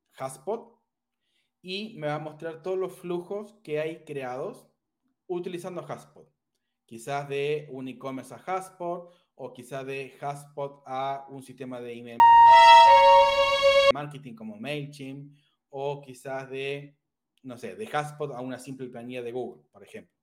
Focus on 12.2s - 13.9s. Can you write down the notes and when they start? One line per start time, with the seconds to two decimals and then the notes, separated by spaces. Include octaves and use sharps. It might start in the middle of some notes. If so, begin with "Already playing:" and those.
Already playing: A#5
12.49 E5
12.92 C#5